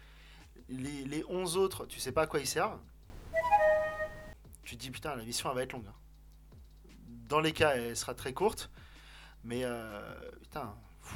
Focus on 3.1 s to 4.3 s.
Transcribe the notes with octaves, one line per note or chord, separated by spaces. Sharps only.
E5
B5
G#5
D#5